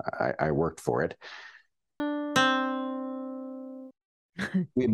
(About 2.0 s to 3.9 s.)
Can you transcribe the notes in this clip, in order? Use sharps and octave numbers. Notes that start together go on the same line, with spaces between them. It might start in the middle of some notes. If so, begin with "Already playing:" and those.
Already playing: D4
C4